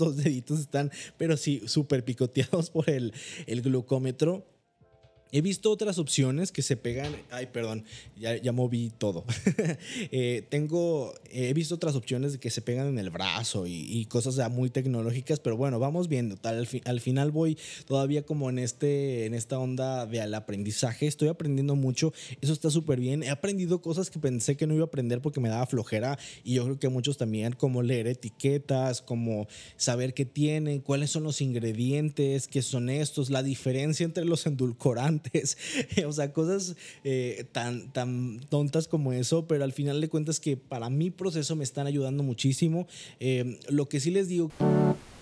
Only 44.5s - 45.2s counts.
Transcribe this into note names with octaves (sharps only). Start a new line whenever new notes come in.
D3 F#3 A3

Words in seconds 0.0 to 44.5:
dos deditos están, pero sí, súper picoteados por el, el glucómetro He visto otras opciones que se pegan. Ay, perdón, ya, moví todo. Eh, tengo. He visto otras opciones que se pegan en el brazo y, cosas ya muy tecnológicas, pero bueno, vamos viendo. Tal, al, final voy todavía como en, este, en esta onda del aprendizaje. Estoy aprendiendo mucho. Eso está súper bien. He aprendido cosas que pensé que no iba a aprender porque me daba flojera. Y yo creo que muchos también, como leer etiquetas, como saber qué tienen, cuáles son los ingredientes, qué son estos, la diferencia entre los endulcorantes o sea, cosas eh, tan, tan tontas como eso, pero al final de cuentas que para mi proceso me están ayudando muchísimo. Eh, lo que sí les digo